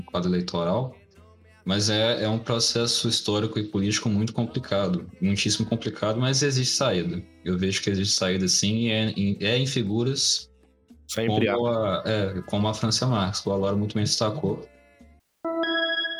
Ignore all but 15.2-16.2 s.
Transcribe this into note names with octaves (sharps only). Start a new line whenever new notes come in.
E4
G#6